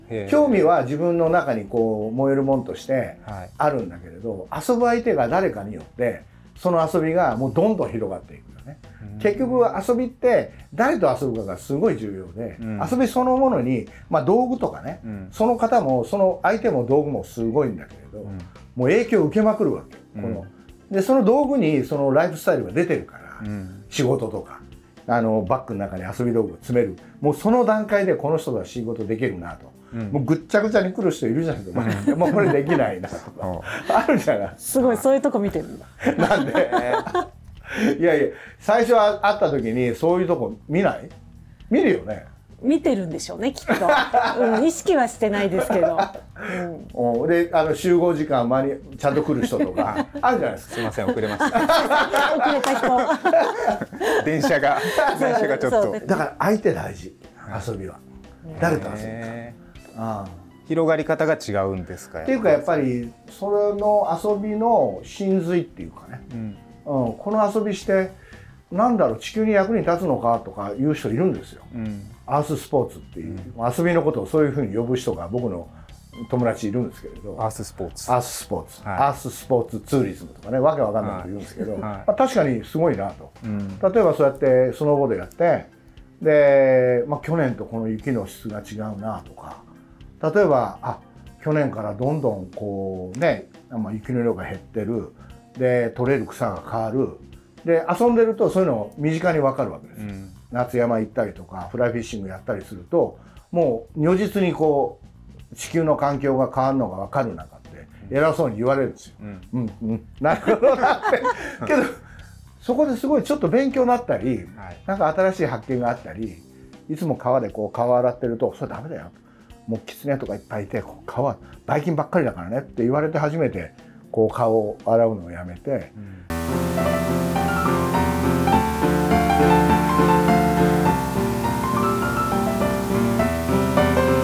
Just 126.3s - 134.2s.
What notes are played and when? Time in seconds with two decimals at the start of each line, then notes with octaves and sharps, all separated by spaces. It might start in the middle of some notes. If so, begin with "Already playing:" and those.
Already playing: E2
126.48 C3 F3
126.77 E2 E5
126.85 D5
126.93 E5
127.07 C3 F3
127.36 E2 G5
127.48 F6
127.56 E6
127.65 C3 F3 D6
127.75 C6
127.94 E2 A#5
128.23 C3 F3
128.47 G5
128.52 D2 A5
128.82 D3 F3
129.11 D2 F5
129.30 G5
129.39 D3 F3
129.50 A5
129.69 D2 A5
129.89 C6
129.98 D3 F3
130.08 A5
130.28 D2 F5
130.57 D3 F3
130.85 C2 A5
131.15 A#2 G3
131.44 C2 A#5
131.64 C6
131.73 A#2 G3 D6
131.83 E6
132.02 C2 F6
132.17 E6
132.32 A#2 G3 G5
132.47 E5
132.60 C2 D5
132.90 A#2 G3
133.19 E2 E5
133.49 C3 G3
133.77 E2 D5
133.97 C5
134.07 C3